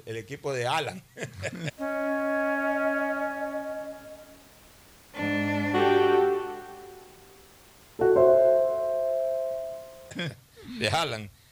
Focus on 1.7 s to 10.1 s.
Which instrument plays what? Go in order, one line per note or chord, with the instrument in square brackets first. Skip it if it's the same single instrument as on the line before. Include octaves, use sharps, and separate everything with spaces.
[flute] C#4 [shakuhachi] D#5
[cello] G#2 D4
[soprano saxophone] F#4 [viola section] G4 A4 G5
[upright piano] F#4 A4
C5 E5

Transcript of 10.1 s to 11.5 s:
de Alan,